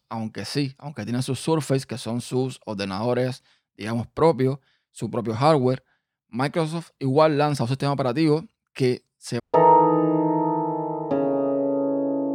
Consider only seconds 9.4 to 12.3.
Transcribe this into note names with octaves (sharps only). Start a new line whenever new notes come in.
D#3 E3 D#4 A4
C#3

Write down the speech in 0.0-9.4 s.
aunque sí, aunque tiene sus Surface, que son sus ordenadores, digamos, propios, su propio hardware, Microsoft igual lanza un sistema operativo que se